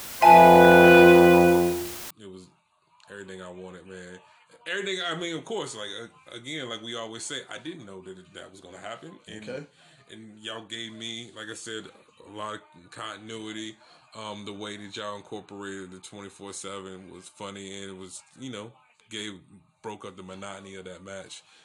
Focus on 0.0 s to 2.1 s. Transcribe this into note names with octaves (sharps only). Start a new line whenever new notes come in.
F2 F4 B4 E5 G#5 A5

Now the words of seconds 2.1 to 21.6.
It was everything I wanted, man. Everything. I mean, of course, like uh, again, like we always say, I didn't know that that was going to happen. And, Okay. And y'all gave me, like I said, a lot of continuity. Um, the way that y'all incorporated the twenty four seven was funny, and it was, you know, gave broke up the monotony of that match.